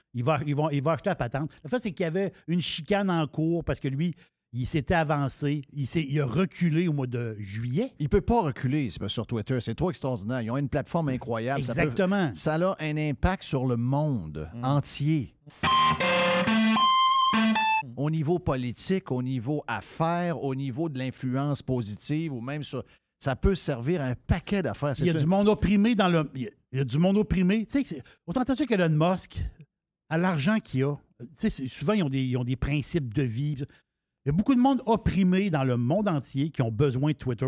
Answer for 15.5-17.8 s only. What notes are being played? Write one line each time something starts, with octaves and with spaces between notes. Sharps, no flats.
D#2 C6
F#3 C5
A3
C6
A3
A5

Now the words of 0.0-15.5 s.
Il va, il va, il va acheter à patente. Le fait, c'est qu'il y avait une chicane en cours parce que lui, il s'était avancé. Il, a reculé au mois de juillet. Il peut pas reculer c'est pas sur Twitter. C'est trop extraordinaire. Ils ont une plateforme incroyable. Ça peut- Exactement. Ça, a un impact sur le monde entier.